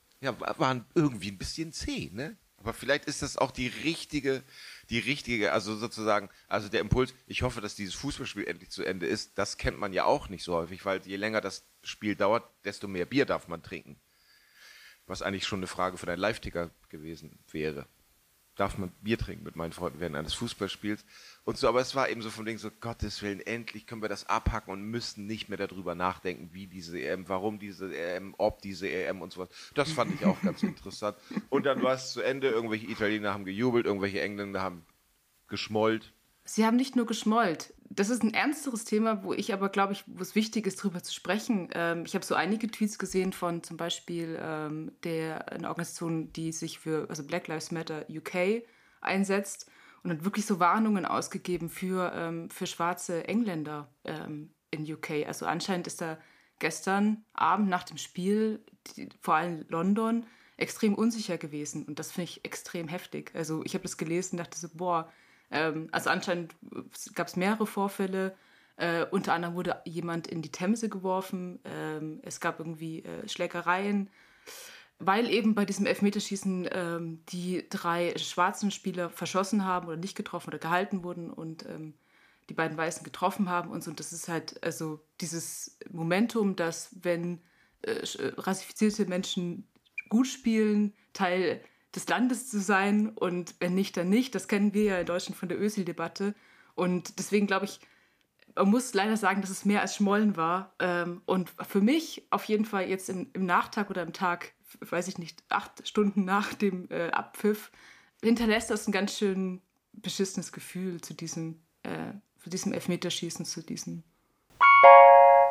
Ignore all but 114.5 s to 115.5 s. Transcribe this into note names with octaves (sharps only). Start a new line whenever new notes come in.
B5 C#6 F6 C#7
C#5 F5 G#5 A#5